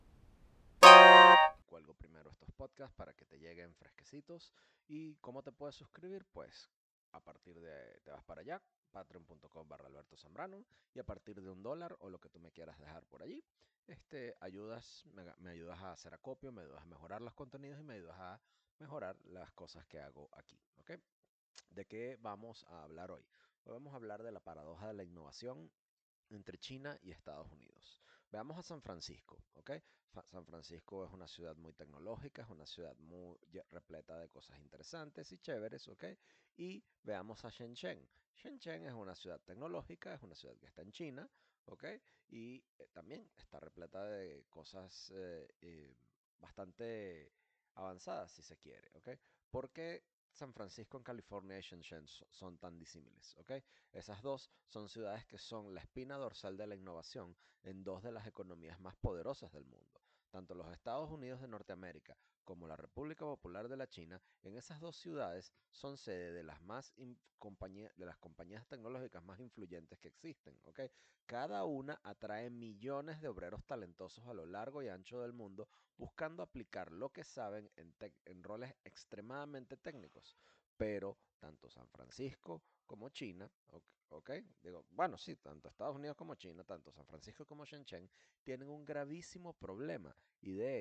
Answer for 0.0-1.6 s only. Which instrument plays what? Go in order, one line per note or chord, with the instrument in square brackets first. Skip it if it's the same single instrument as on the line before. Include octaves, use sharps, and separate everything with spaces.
[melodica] F#3 F4 C5 [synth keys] C#5 D#5 G5 [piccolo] A#5 [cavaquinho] D#6